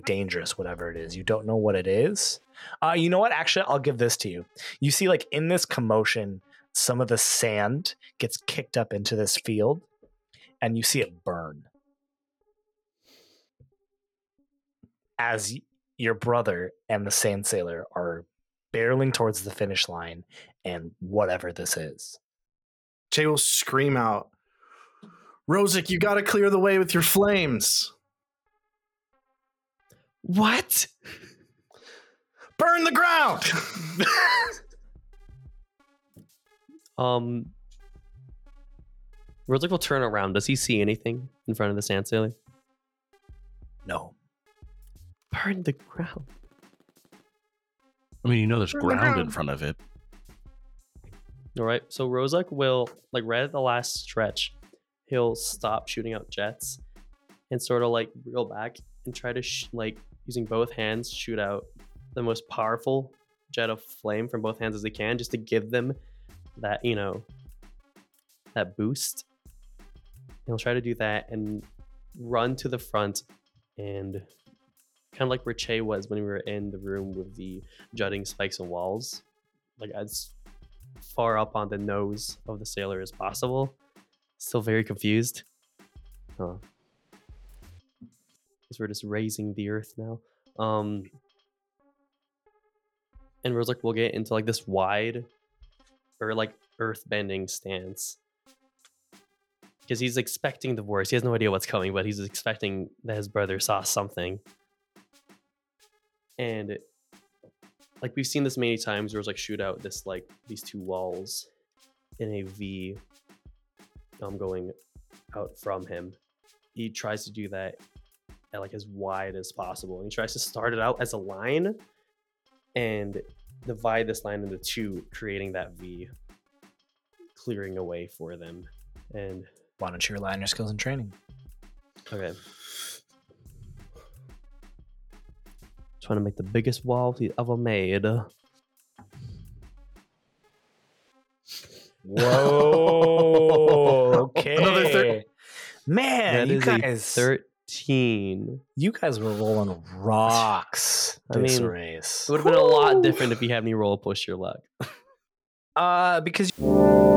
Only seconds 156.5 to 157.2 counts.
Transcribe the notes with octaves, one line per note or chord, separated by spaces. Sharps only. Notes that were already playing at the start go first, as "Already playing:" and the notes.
D2 C3 G3 D4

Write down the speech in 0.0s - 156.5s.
dangerous whatever it is. You don't know what it is. Uh, you know what? Actually i'll give this to you. You see like in this commotion some of the sand gets kicked up into this field and you see it burn. As your brother and the sand sailor are barreling towards the finish line and whatever this is Jay will scream out, Rosic, you got to clear the way with your flames. What? Burn the ground. Um, Rosic will turn around. Does he see anything in front of the sand sailor? no Burn the ground. I mean, you know, there's Burn the ground in front of it. All right. So Rosic will, like, right at the last stretch, he'll stop shooting out jets and sort of like reel back and try to, sh- like, using both hands, shoot out the most powerful jet of flame from both hands as he can, just to give them that, you know, that boost. He'll try to do that and run to the front and kind of like where Che was when we were in the room with the jutting spikes and walls, like as far up on the nose of the sailor as possible. Still very confused. Huh. Because we're just raising the earth now. Um, and Rosic will get into like this wide or like earth bending stance. Because he's expecting the worst. He has no idea what's coming, but he's expecting that his brother saw something. And like we've seen this many times where it's like shoot out this like these two walls in a V um going out from him. He tries to do that at like as wide as possible. And he tries to start it out as a line and divide this line into two, creating that V, clearing a way for them. And Why don't you rely on your skills and training? okay. Trying to make the biggest wall he ever made. Whoa. okay. Another thir- Man, That you is a guys, 13. you guys were rolling rocks I this mean, race. It would have been a lot different if you had me roll push your luck. Uh, because